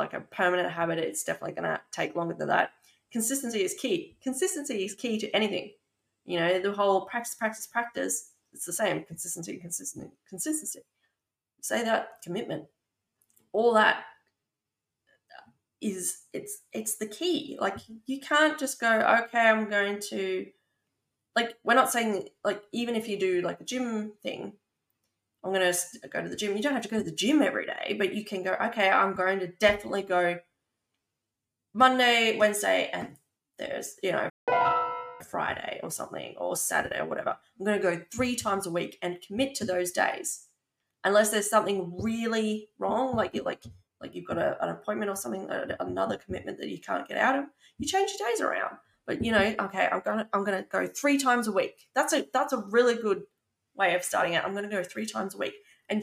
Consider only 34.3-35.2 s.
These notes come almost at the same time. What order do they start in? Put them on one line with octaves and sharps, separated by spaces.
B4 F5 B5 A#5 E6